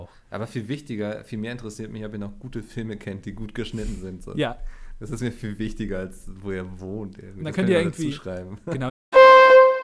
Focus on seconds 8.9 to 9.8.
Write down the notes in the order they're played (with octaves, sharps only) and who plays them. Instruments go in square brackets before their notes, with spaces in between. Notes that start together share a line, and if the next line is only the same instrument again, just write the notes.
[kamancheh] C5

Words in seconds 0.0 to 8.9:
auch? Aber viel wichtiger, viel mehr interessiert mich, ob ihr noch gute Filme kennt, die gut geschnitten sind. So. Ja, Das ist mir viel wichtiger, als wo ihr wohnt. irgendwie. Dann könnt ihr irgendwie- dazu schreiben. genau.